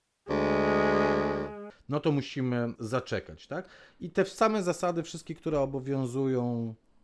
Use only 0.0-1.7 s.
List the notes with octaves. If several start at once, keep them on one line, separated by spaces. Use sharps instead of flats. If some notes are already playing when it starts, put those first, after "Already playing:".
D2 G#3